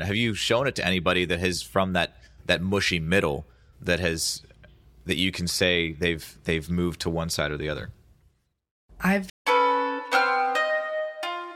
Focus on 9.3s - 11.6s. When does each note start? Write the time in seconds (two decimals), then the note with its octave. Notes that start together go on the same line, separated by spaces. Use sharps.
9.47 C#4 A4 B4
10.12 B3 C4 A5 F6
10.55 D#5
11.23 F4